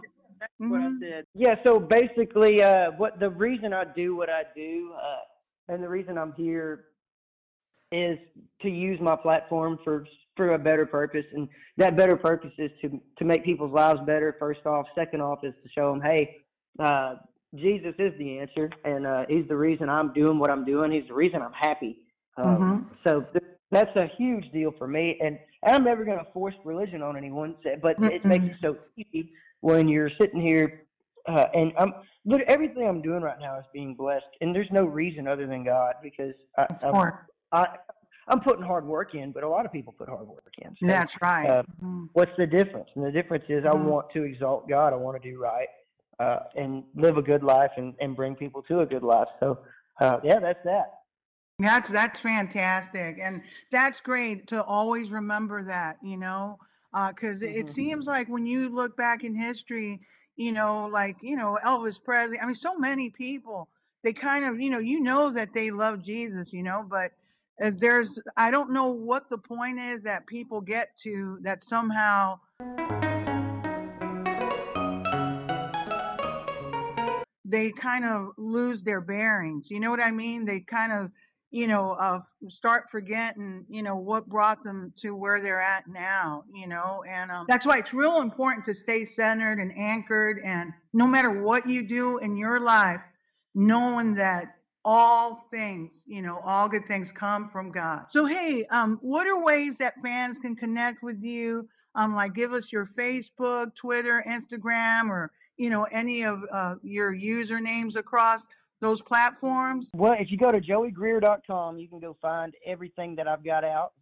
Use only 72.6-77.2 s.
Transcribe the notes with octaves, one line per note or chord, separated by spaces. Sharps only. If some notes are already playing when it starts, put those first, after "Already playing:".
Already playing: B3
E4
G#2
D#4
G#2 C#4
F#3 D#4
F#3 E4
F#4
A#3 B4
C#5
F#2 D#5
E5
C#3 F#5
E3 F#5
G#5
G#3 E5
F#5
C#5
D#2 D#5
C#5
C#3
A#4
A#3 A#4
B4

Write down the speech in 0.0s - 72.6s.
of, That's what I Mhm. said. Yeah. So basically, uh, what the reason I do what I do, uh, and the reason I'm here, is to use my platform for for a better purpose, and that better purpose is to to make people's lives better. First off, second off is to show them, hey, uh, Jesus is the answer, and uh, He's the reason I'm doing what I'm doing. He's the reason I'm happy. Um, So th- that's a huge deal for me, and, and I'm never going to force religion on anyone. But it makes it so easy when you're sitting here, uh, and I'm. But everything I'm doing right now is being blessed, and there's no reason other than God because I, I'm, I, I'm putting hard work in, but a lot of people put hard work in. So, that's right. uh, Mhm. what's the difference? And the difference is I Mhm. want to exalt God. I want to do right uh, and live a good life and, and bring people to a good life. So, uh, yeah, that's that. That's that's fantastic, and that's great to always remember that, you know, because it Mhm. seems like when you look back in history, you know, like you know Elvis Presley. I mean, so many people they kind of, you know, you know that they love Jesus, you know, but uh, there's I don't know what the point is that people get to that somehow